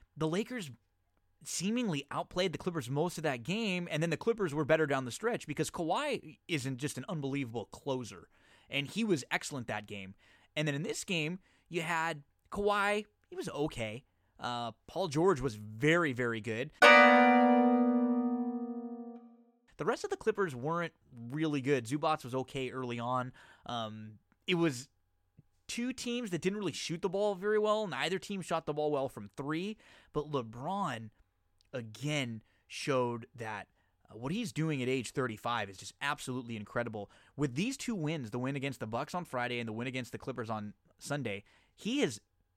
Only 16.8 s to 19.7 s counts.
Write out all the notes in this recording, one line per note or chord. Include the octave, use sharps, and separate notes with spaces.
A#3 B3 D5 F#5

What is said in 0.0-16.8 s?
the Lakers seemingly outplayed the Clippers most of that game, and then the Clippers were better down the stretch because Kawhi isn't just an unbelievable closer, and he was excellent that game. And then in this game, you had Kawhi, he was okay. Uh, Paul George was very, very good.